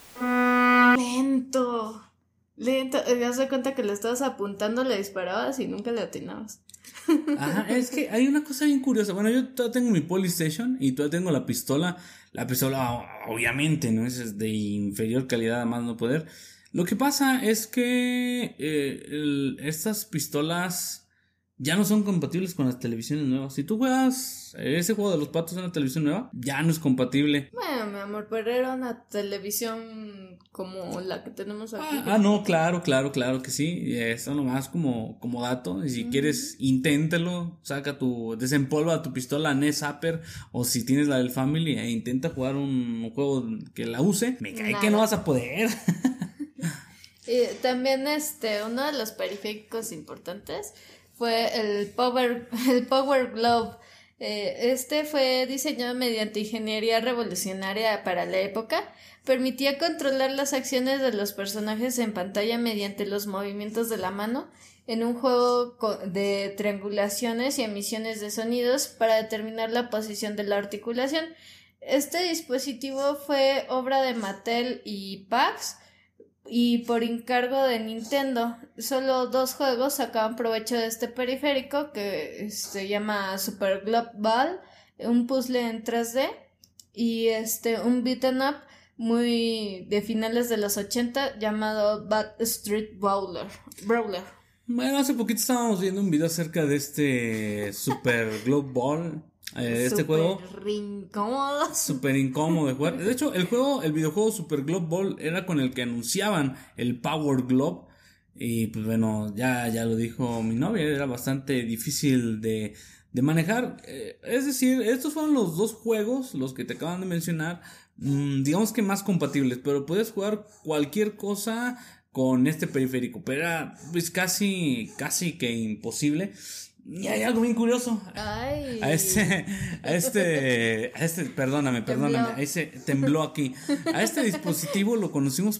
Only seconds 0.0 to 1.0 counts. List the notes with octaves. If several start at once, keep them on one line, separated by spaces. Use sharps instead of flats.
B3